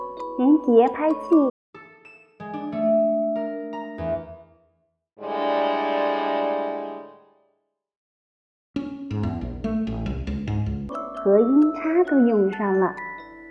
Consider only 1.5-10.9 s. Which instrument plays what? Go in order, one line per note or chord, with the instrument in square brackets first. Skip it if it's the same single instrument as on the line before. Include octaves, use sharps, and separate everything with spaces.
[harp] A4
E7
G#3
D4
A3
A#4
A#5
E2
[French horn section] A2 D3 G3 G#3
[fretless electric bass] C#4
G#2
E2
A#1
A3
A1
C2
C#2
G#2
C#2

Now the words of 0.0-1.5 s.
连节拍器